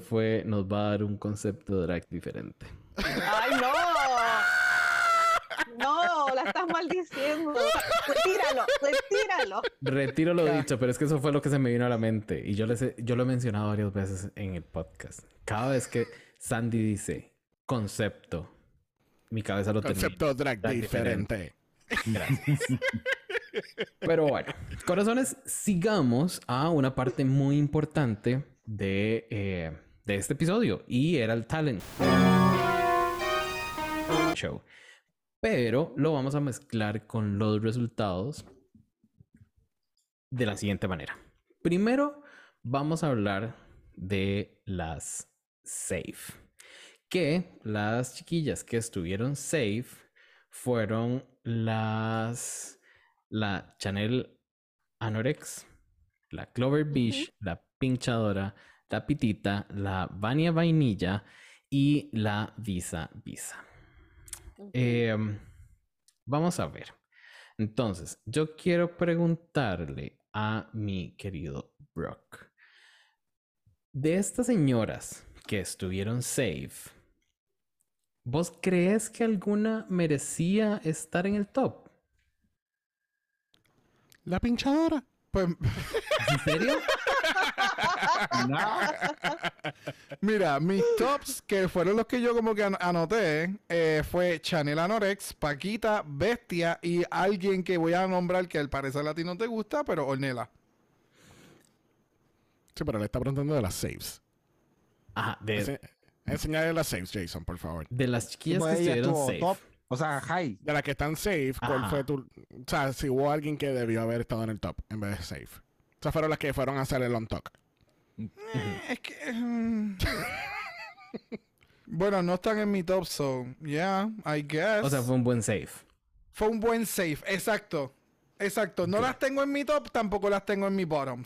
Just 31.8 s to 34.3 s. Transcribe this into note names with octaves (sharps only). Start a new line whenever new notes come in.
F#2 C3 F#3 F#4 D5 G#6
F4 F#4 B4
F#4 D#5 G5
A#5 D#6
D#4
D#3 E3 F4 G#4 C6 D6